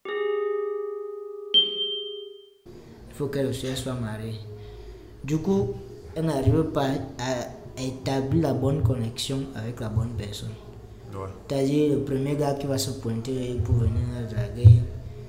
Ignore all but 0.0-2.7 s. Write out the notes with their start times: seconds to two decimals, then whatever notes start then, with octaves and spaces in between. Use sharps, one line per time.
0.05 G4 G#4
1.54 G7